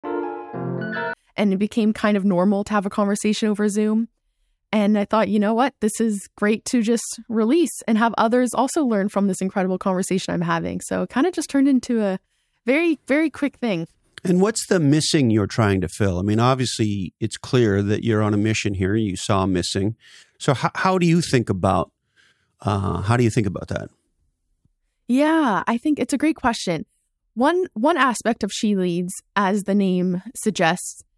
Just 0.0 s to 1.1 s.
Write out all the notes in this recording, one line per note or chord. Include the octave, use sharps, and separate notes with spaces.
D4 F4 A4 A#4
G#5
C3 F3 A#3
A3 F#6
A#4 E5 E6 F#6 G#6 A6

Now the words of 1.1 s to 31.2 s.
and it became kind of normal to have a conversation over Zoom. And I thought, you know what? This is great to just release and have others also learn from this incredible conversation I'm having. So it kind of just turned into a very, very quick thing. And what's the missing you're trying to fill? I mean, obviously, it's clear that you're on a mission here. You saw missing. So, how, how do you think about uh, how do you think about that? Yeah, I think it's a great question. One one aspect of She Leads, as the name suggests,